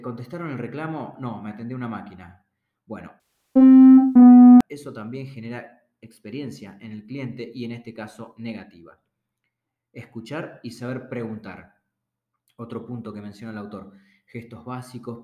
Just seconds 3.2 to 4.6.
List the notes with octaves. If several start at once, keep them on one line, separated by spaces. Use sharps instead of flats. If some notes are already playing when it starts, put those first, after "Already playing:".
C4
B3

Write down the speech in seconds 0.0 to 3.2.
contestaron el reclamo? No, me atendió una máquina. Bueno,